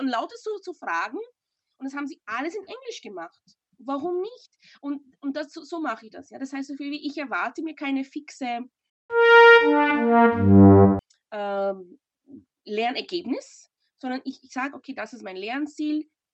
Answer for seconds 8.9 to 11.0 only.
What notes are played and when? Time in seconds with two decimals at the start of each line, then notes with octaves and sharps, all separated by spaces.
9.12 A#4
9.63 D4
9.97 A#3
10.34 G2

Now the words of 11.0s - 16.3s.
ähm, Lernergebnis, sondern ich, ich sage, okay, das ist mein Lernziel,